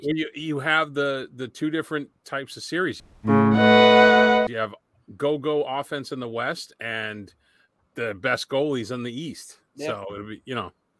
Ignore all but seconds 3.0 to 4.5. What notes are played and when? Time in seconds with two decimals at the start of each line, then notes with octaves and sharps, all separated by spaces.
3.25 A2 C#3
3.57 A3 B4 D#5 F#5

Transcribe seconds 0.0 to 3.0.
You you have the the two different types of series.